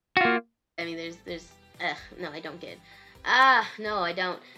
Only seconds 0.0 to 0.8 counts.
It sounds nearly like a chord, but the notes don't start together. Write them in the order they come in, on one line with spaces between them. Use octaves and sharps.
F#4 F4 A#3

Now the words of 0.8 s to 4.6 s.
I mean, there's, there's, ugh, no, I don't kid. Ah, no, I don't.